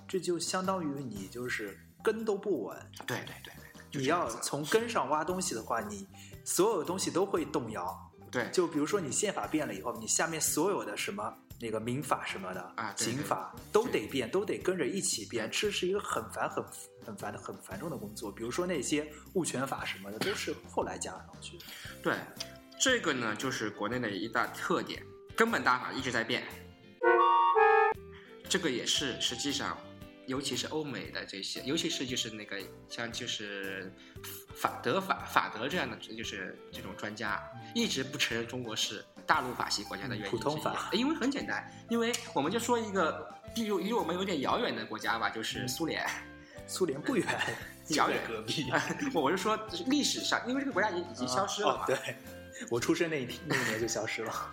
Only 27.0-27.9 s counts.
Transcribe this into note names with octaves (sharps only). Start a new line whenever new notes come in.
F4 F#4 A#4 B4
A#5 C#6 D6
G#4 A4 G5 G#5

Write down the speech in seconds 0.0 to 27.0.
这就相当于你就是根都不稳，对对对对，你要从根上挖东西的话，你所有东西都会动摇。对就比如说你宪法变了以后，你下面所有的什么那个民法什么的啊刑法都得变，都得跟着一起变，这是一个很烦、很很烦的、很繁重的工作。比如说那些物权法什么的，都是后来加上去的。对，这个呢就是国内的一大特点，根本大法一直在变。